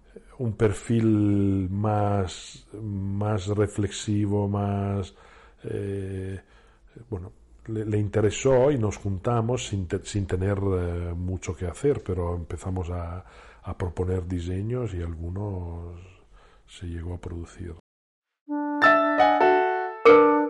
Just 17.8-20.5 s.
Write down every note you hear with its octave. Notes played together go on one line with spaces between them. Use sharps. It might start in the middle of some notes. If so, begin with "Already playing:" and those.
D4
E5 E6 A6
D#5 F#5 G#5
F#4 A4 E5
D4 A#4 B4 D6 C#7